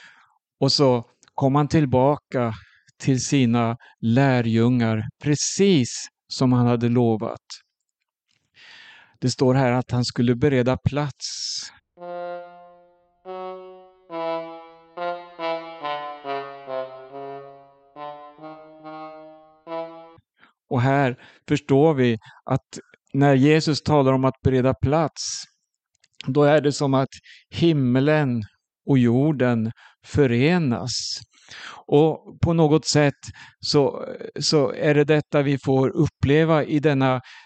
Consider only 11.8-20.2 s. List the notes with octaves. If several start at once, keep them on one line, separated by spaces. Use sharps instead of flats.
F3
F#3
E3
F3
E3
D3
C#3
C3
C#3
D3
D#3
D#3
E3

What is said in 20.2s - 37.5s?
Och här förstår vi att när Jesus talar om att bereda plats, då är det som att himlen och jorden förenas. Och på något sätt så, så är det detta vi får uppleva i denna